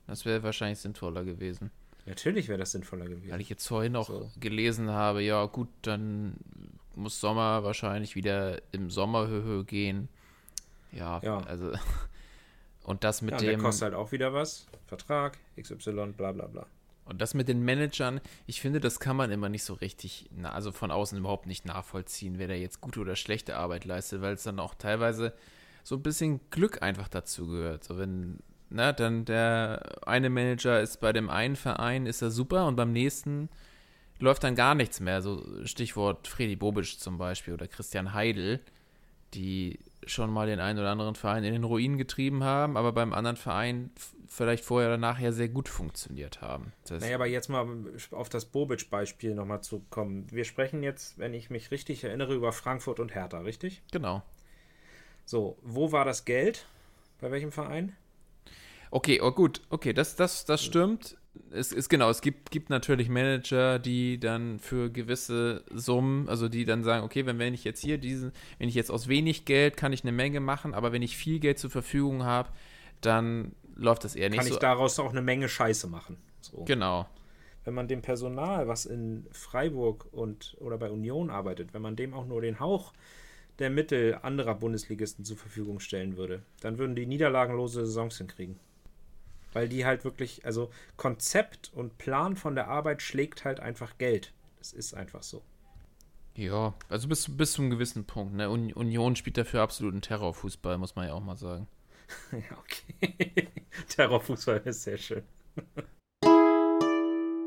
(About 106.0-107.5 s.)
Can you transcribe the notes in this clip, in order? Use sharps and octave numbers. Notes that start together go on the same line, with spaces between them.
E4 G#4
D5